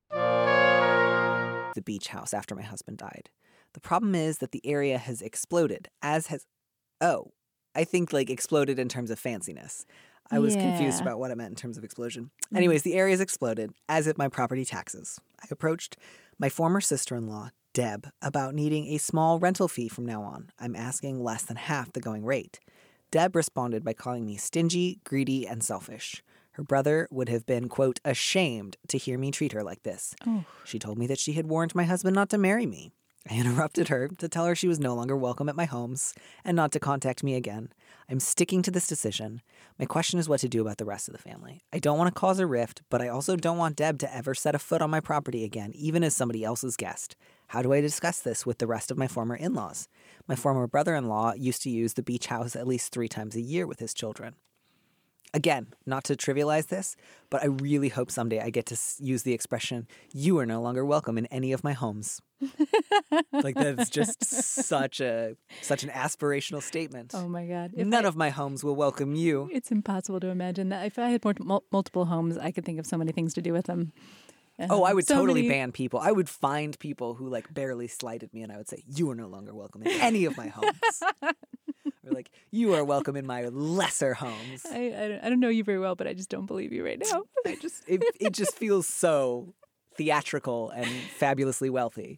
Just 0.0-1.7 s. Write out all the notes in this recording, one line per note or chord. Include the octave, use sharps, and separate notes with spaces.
A#2 F3 D5
C#5
A#4